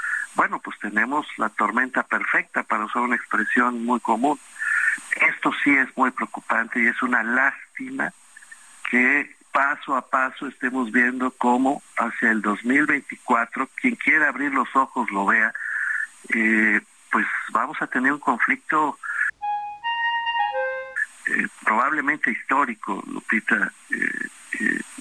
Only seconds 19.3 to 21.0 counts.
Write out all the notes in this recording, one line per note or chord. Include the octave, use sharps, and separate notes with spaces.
G#5
A#5
A#5
A#5
G#5
C5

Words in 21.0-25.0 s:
eh, probablemente histórico, Lupita, eh,